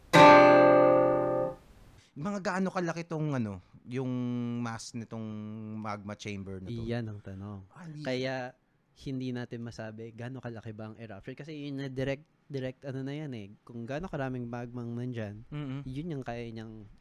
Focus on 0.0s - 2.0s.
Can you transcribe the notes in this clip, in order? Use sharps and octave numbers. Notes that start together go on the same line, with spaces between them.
C3 F3 G#3 D4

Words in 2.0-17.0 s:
Mga gaano kalaki tong ano, yung mass nitong magma chamber na to? Iyan ang tanong. Ah, li- Kaya, hindi natin masabi gaano kalaki ba ang eruption. Kasi yun na direct, direct ano na yan eh. Kung gaano karaming magmang nandyan, Mhm. yun yung kaya niyang